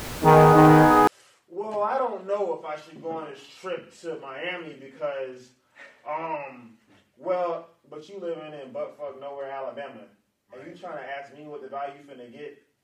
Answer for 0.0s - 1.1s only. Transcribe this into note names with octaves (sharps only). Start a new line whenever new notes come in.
D#3 B3 D#4 G#4
D#3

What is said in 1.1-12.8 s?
Well, I don't know if I should go on this trip to Miami because, um, well, but you living in buttfuck nowhere, Alabama, and you trying to ask me what the value you finna get